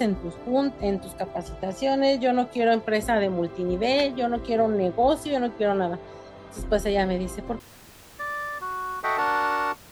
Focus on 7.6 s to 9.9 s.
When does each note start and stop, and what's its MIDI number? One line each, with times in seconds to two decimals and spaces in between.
8.19 8.58 74
8.61 8.99 66
9.04 9.17 66
9.04 9.17 69
9.04 9.17 75
9.04 9.17 76
9.04 9.17 78
9.04 9.17 79
9.18 9.71 62
9.18 9.71 66
9.18 9.71 70
9.18 9.71 78
9.18 9.71 81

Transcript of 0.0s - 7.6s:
en tus, en tus capacitaciones, yo no quiero empresa de multinivel, yo no quiero un negocio, yo no quiero nada. Entonces, pues ella me dice, ¿por